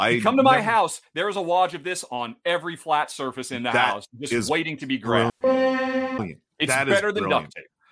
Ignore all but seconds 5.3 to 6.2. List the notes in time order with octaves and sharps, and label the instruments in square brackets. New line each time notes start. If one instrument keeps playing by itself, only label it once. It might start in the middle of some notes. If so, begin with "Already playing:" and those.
[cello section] C4 [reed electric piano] C5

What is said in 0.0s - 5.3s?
I You come to my never- house, there is a wad of this on every flat surface in the house, just waiting to be grabbed.